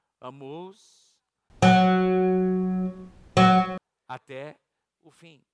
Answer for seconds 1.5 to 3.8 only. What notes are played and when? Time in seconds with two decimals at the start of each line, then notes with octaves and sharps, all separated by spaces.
1.62 F#3
3.37 F#3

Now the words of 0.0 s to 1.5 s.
Amou-os